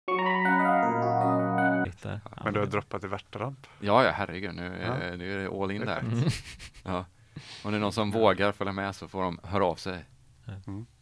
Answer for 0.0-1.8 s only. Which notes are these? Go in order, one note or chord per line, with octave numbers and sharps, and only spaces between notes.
F#3 C#6
A#5
B5
C#4 F#5
D#5
F5
A#2 A#4
F#4
C#4 D#5
F#5
C#4 F#5